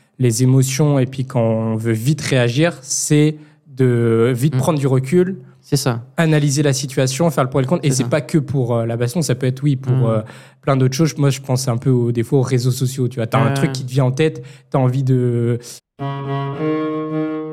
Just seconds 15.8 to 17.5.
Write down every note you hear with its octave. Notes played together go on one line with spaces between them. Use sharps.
C#3
C#3
D#3
D#3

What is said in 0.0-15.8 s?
les émotions, et puis quand on veut vite réagir, c'est de vite Mm. prendre du recul, C'est ça. analyser la situation, faire le pour et le contre. Et C'est pas que pour euh, la baston, ça peut être, oui, pour Mm. euh, plein d'autres choses. Moi, je pense un peu aux, des fois aux réseaux sociaux. Tu vois, t'as un truc qui te vient en tête, t'as envie de,